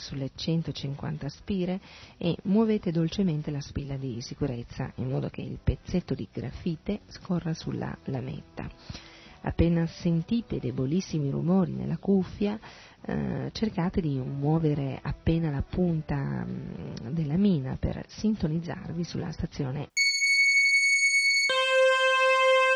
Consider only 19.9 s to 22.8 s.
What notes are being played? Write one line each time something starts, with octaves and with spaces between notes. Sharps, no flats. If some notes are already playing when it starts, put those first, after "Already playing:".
C#7
C5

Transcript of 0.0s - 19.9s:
sulle 150 spire e muovete dolcemente la spilla di sicurezza in modo che il pezzetto di grafite scorra sulla lametta. Appena sentite debolissimi rumori nella cuffia, eh, cercate di muovere appena la punta mm, della mina per sintonizzarvi sulla stazione